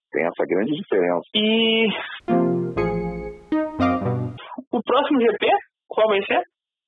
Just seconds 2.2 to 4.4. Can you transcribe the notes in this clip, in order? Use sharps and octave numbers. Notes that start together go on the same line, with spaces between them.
C3 F3 A#3 F4
A1 F3 G#4 C#7
D#4
F#2 C4 D#5 F5 D6
G2 B2